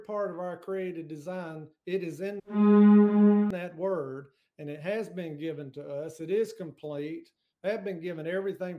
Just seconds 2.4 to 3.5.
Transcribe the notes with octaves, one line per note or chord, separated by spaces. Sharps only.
G#3
G#3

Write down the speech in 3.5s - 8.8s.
that word and it has been given to us. It is complete. I have been given everything